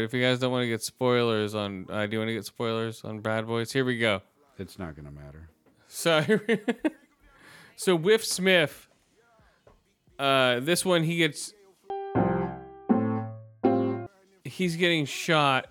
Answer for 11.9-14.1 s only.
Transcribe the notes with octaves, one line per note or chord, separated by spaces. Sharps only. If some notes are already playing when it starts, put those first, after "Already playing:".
Already playing: G4 G5
C2 C3 F3 C4
A2 A3 C4
A2 G3 C4 F4 F5